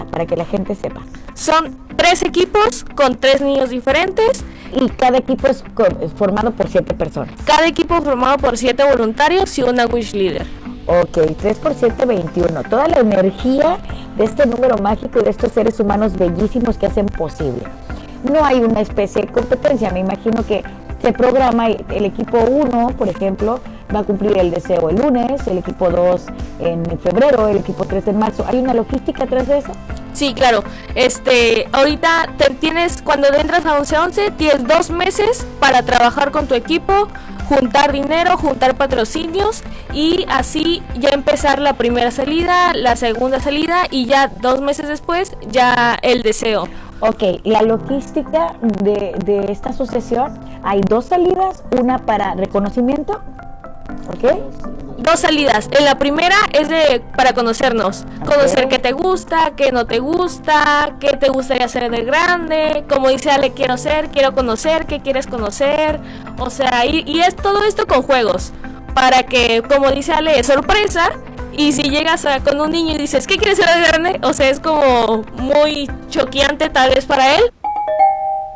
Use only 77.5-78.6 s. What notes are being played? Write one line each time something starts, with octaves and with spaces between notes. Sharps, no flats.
G#5
G#5
D#5
G5